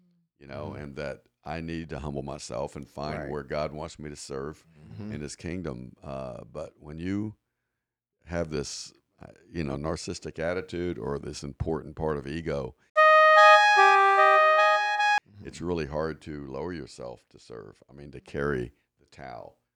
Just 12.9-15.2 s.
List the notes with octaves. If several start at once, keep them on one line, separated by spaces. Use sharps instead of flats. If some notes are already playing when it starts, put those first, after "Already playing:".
D#5
G#5
G4
D#5
G#5
G#5